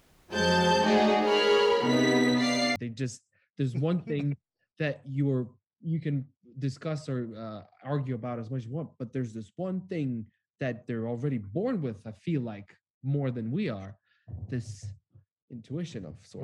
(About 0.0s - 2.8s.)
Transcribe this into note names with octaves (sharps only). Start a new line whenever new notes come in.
F2 F#3 G#3 C5 A5 G6
G#3 A3 D#4 F#4 G#4 D5
G#4 A#4 C#5 B5 F6
C3 B3 D#4 B6
D5 F5 C7